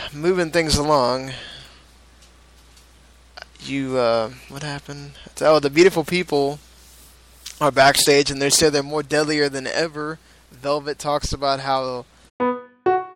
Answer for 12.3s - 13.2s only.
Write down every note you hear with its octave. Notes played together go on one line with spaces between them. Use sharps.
B3
F#4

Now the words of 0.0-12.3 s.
moving things along, you uh, what happened? Oh, the beautiful people are backstage, and they say they're more deadlier than ever. Velvet talks about how